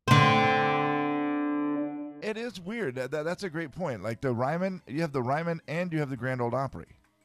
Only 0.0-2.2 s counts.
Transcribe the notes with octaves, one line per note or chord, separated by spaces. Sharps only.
D3 C4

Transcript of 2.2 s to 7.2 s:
Yeah, it is weird. That, that- that's a great point. Like the Ryman, you have the Ryman and you have the Grand Ole Opry,